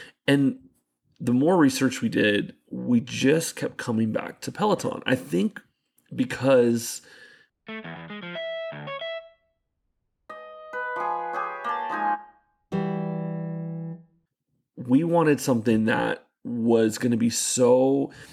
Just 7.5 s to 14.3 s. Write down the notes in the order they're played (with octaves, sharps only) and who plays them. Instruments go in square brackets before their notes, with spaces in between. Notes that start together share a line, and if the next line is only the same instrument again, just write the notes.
[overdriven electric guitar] A3
E2
E2
G#3
F3
E5
D2
C#5
E5
[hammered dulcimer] D#5
B4
F3 G#4
G4 G#4 C#5
A#3 A5
F3 G#3 D#4 G#5
[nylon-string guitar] E3 G3 F#4